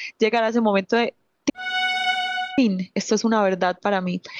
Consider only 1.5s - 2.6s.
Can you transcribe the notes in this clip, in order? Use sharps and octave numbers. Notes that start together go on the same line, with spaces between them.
F#5